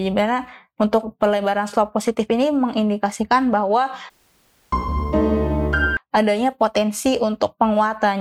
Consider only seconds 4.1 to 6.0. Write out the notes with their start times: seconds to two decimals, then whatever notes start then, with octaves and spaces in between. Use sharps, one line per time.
4.72 B1 C6
4.88 D2
5.13 A3 D#4
5.73 F6 G6